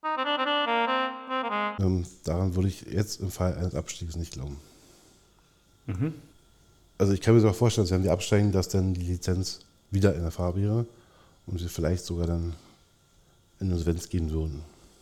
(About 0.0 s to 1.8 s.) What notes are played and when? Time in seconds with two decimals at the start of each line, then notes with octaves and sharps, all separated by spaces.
0.04 D#4
0.17 C4
0.25 D4
0.38 C4
0.46 D4
0.66 A#3
0.87 C4
1.29 C4
1.43 A#3
1.50 G#3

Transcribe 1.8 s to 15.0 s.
Ähm, daran würde ich jetzt im Fall eines Abstiegs nicht glauben. Also ich kann mir so vorstellen, dass wenn die absteigen, dass dann die Lizenz wieder in der Farbe wäre und sie vielleicht sogar dann in Insolvenz gehen würden.